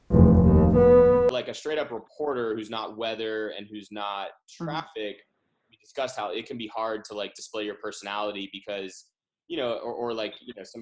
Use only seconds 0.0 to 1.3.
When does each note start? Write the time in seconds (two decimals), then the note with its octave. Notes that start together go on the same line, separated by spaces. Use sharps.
0.11 F1 E2
0.42 D#2
0.77 B3